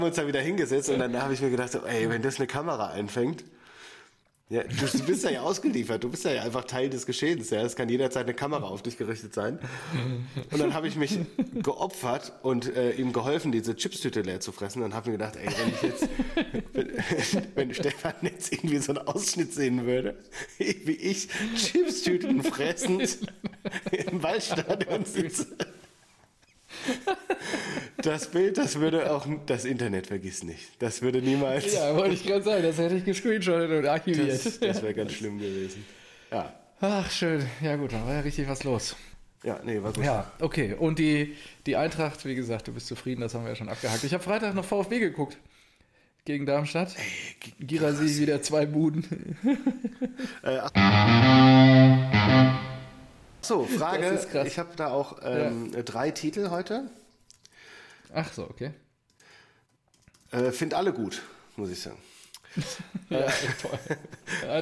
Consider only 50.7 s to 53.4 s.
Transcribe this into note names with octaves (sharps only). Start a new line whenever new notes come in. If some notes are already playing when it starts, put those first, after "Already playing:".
G2
G#2
A#2
C3
G#2
C3